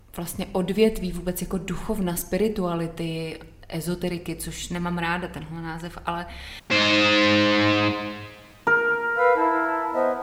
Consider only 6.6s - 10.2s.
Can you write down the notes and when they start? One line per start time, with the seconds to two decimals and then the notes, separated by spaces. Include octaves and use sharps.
6.71 G#2 C5
8.67 A#4
9.17 B4 F5 E6
9.37 E4 A5
9.94 B3 C5 D#5 E5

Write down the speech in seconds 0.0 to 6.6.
vlastně odvětví vůbec jako duchovna, spirituality, ezoteriky, což nemám ráda tenhle název, ale